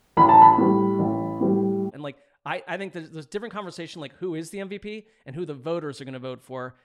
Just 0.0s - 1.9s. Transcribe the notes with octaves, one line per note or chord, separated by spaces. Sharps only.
A1 B5
A5
B5
A2 G3
A1
A2 G3